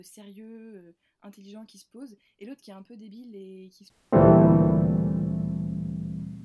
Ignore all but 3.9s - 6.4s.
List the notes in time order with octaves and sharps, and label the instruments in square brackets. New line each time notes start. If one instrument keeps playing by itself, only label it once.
[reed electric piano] D2 A#2 E3 G3 A3 C4